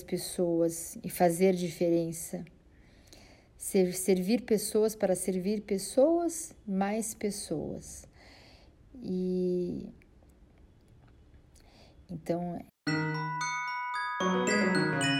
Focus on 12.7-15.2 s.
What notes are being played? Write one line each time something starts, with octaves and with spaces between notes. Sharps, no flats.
D#3 F#6 B6 E7
B5
D#6 F#6 C#7
B5
D#6 G#6
F#3 C#6
B3
G#3 G#6 B6 E7
F#3
D#3 F#6
C#3
A#6 D#7 F#7